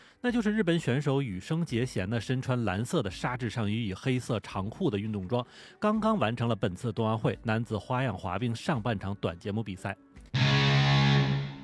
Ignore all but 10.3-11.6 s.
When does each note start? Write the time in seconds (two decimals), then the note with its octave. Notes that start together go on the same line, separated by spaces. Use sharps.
10.35 C#2 C#3